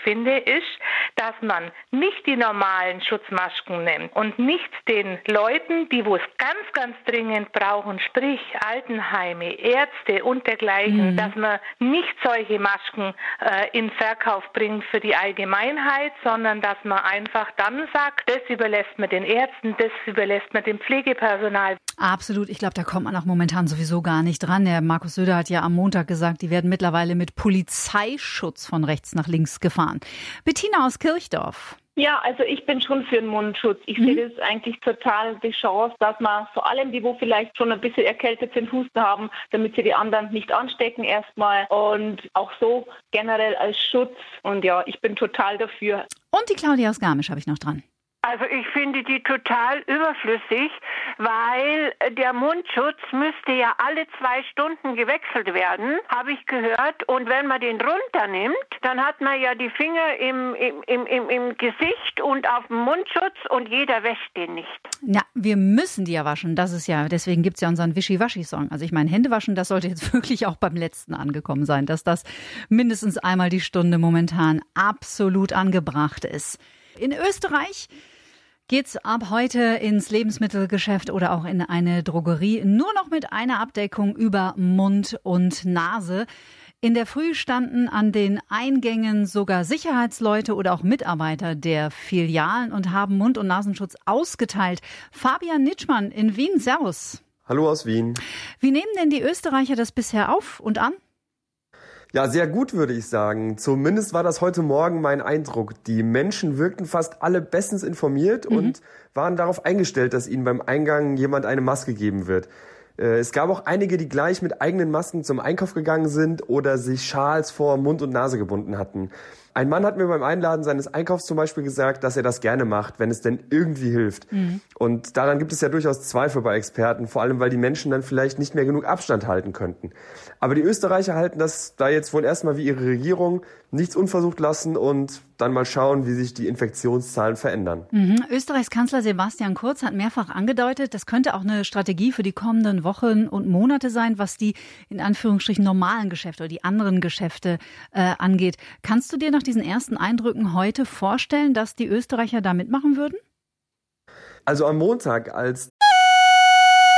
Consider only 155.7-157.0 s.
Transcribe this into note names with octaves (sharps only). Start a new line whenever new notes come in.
G#5
F#5